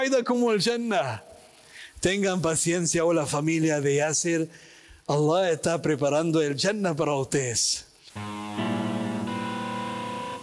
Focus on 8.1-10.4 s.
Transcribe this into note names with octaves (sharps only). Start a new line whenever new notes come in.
G#2
A#2 G3 E4
C4 B4